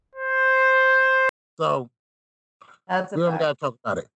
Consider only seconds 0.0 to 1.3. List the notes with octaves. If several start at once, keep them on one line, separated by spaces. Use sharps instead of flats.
C5